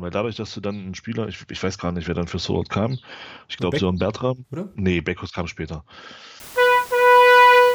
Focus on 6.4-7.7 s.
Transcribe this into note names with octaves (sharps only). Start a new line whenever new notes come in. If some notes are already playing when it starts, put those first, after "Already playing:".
B4
B4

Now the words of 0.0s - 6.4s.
Weil dadurch, dass du dann einen Spieler, ich, ich weiß gar nicht, wer dann für Sword kam, ich glaube, so ein Bertram. Oder? Nee, Beckus kam später.